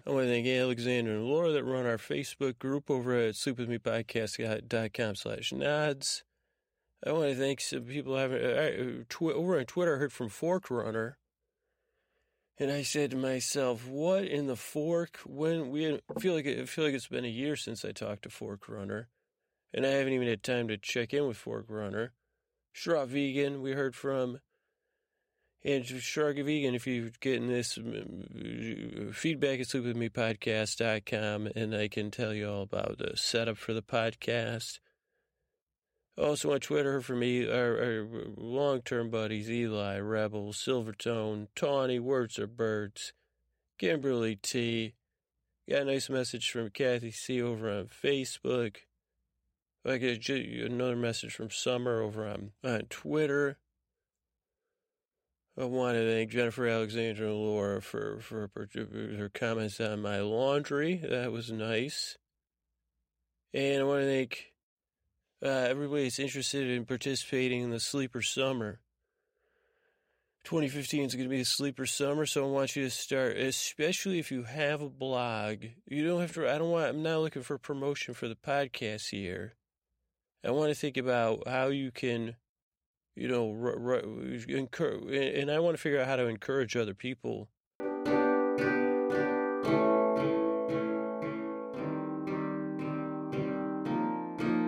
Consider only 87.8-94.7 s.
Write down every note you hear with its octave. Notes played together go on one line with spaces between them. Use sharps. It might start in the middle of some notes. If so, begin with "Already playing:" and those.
Already playing: B3 D4 G4
B3 D4 G4
B3 D4 G4
B3 D4 G4
E3 A3 C#4
E3 A3 C#4
E3 A3 C#4
E3 A3 C#4
D#3 G3 C4
D#3 G3 C4
D#3 G3 C4
D#3 G3 C4
F3 A#3 D#4
F3 A#3 D#4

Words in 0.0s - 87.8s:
I want to thank Alexander and Laura that run our Facebook group over at sleepwithmepodcast.com slash nods. I want to thank some people having, uh, tw- over on Twitter, I heard from Fork Runner. And I said to myself, what in the fork? When we I feel like I feel like it's been a year since I talked to Fork Runner. And I haven't even had time to check in with Fork Runner. Shrub Vegan, we heard from and Shark Vegan, if you're getting this feedback at sleepwithmepodcast.com, and I can tell you all about the setup for the podcast. Also on Twitter for me, our, our long-term buddies, Eli, Rebel, Silvertone, Tawny, Words Are Birds, Kimberly T. Got a nice message from Kathy C. over on Facebook. I get another message from Summer over on, on Twitter. I want to thank Jennifer Alexander and Laura for, for, for her comments on my laundry. That was nice. And I want to thank uh, everybody that's interested in participating in the Sleeper Summer. 2015 is going to be the Sleeper Summer, so I want you to start, especially if you have a blog. You don't have to, I don't want, I'm not looking for promotion for the podcast here. I want to think about how you can you know, and I want to figure out how to encourage other people.